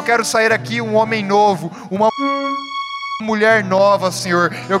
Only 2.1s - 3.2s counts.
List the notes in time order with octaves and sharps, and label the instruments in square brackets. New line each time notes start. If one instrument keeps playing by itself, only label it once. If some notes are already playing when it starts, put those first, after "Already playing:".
Already playing: [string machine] C#6
[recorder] C#4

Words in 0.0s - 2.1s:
quero sair aqui um homem novo, uma